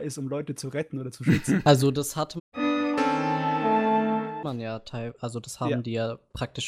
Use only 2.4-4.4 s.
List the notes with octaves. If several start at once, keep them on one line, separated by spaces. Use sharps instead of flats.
B3 D4 D#6
D#3 C4 C#4 A4 A5
A3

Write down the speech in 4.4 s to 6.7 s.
man ja teil, also das haben ja. die ja praktisch